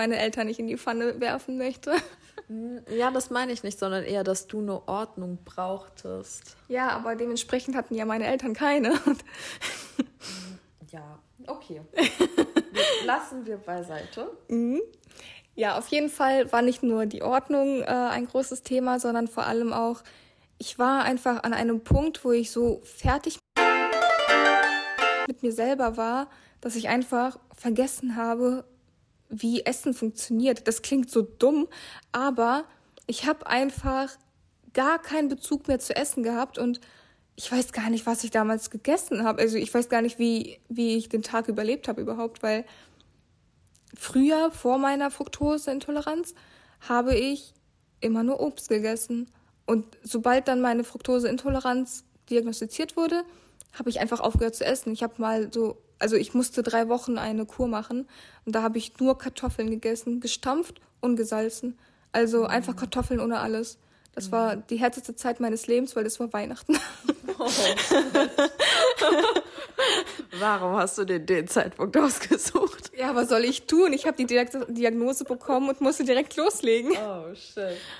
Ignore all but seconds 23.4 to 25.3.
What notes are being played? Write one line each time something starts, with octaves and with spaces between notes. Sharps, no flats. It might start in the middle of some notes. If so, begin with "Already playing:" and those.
C4 F4 A4 A#4
E5
F5
E5
D5
A#3 D4 G4 E5
G5
A5
C4 F4 A4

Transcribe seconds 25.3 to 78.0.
mit mir selber war, dass ich einfach vergessen habe, wie Essen funktioniert. Das klingt so dumm, aber ich habe einfach gar keinen Bezug mehr zu Essen gehabt und ich weiß gar nicht, was ich damals gegessen habe. Also ich weiß gar nicht, wie, wie ich den Tag überlebt habe überhaupt, weil früher, vor meiner Fructoseintoleranz, habe ich immer nur Obst gegessen. Und sobald dann meine Fructoseintoleranz diagnostiziert wurde, habe ich einfach aufgehört zu essen. Ich habe mal so, also ich musste drei Wochen eine Kur machen und da habe ich nur Kartoffeln gegessen, gestampft und gesalzen. Also einfach Kartoffeln ohne alles. Das war die härteste Zeit meines Lebens, weil es war Weihnachten. Oh. Warum hast du denn den Zeitpunkt ausgesucht? Ja, was soll ich tun? Ich habe die Diagnose bekommen und musste direkt loslegen. Oh, shit.